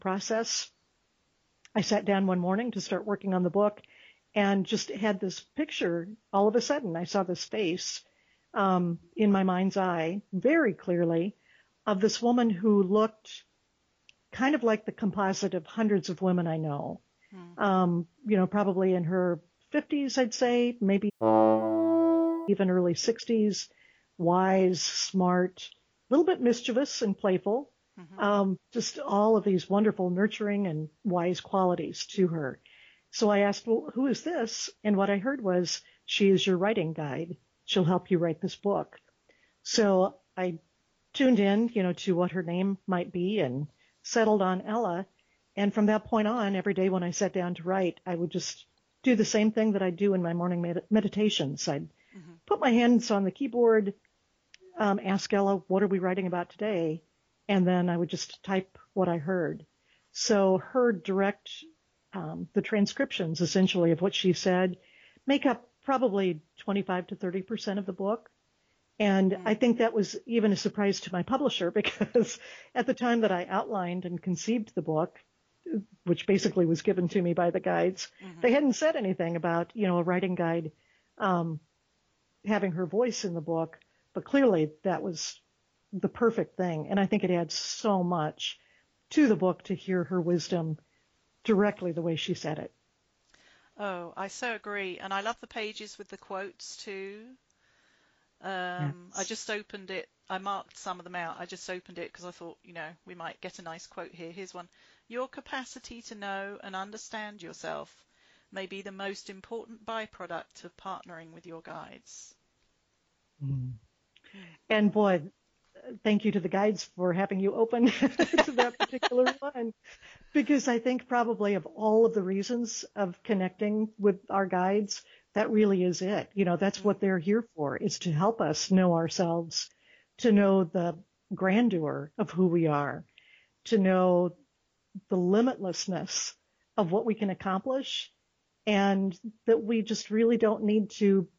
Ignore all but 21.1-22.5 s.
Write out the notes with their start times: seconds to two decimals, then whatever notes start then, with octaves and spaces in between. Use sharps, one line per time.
21.22 A2
21.62 E4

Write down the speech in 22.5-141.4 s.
even early 60s, wise, smart, a little bit mischievous and playful. Mm-hmm. Um, just all of these wonderful nurturing and wise qualities to her. So I asked, well, who is this? And what I heard was, she is your writing guide. She'll help you write this book. So I tuned in, you know, to what her name might be and settled on Ella. And from that point on, every day when I sat down to write, I would just do the same thing that I do in my morning med- meditations. I'd mm-hmm. put my hands on the keyboard, um, ask Ella, what are we writing about today? And then I would just type what I heard. So her direct um, the transcriptions essentially of what she said make up probably 25 to 30 percent of the book. And mm. I think that was even a surprise to my publisher because at the time that I outlined and conceived the book, which basically was given to me by the guides, mm-hmm. they hadn't said anything about, you know, a writing guide, um, having her voice in the book, but clearly that was the perfect thing. And I think it adds so much to the book to hear her wisdom directly the way she said it. Oh, I so agree. And I love the pages with the quotes too. Um, yes. I just opened it. I marked some of them out. I just opened it because I thought, you know, we might get a nice quote here. Here's one. Your capacity to know and understand yourself may be the most important byproduct of partnering with your guides. Mm. And boy, thank you to the guides for having you open to that particular one. Because I think probably of all of the reasons of connecting with our guides, that really is it. You know, that's what they're here for, is to help us know ourselves, to know the grandeur of who we are, to know the limitlessness of what we can accomplish, and that we just really don't need to